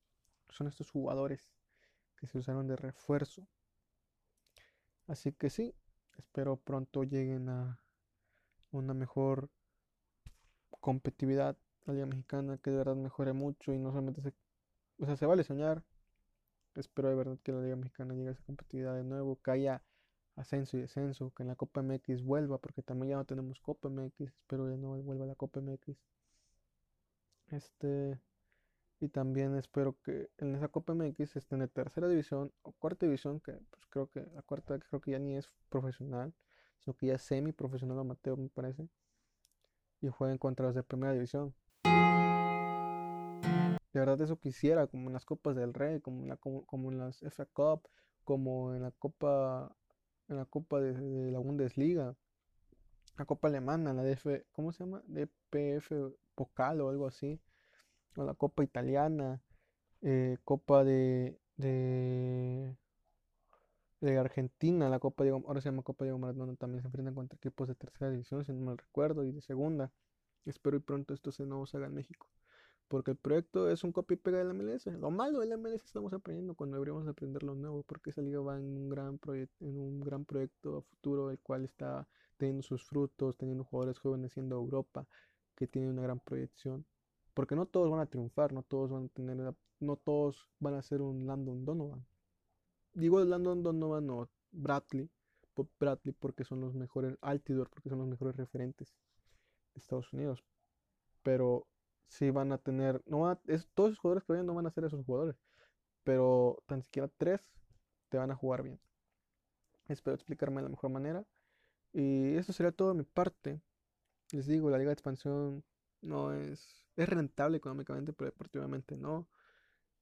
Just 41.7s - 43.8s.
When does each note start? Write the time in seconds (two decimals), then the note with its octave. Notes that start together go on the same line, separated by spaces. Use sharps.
41.85 F3 G#4
43.43 D3 F3 A3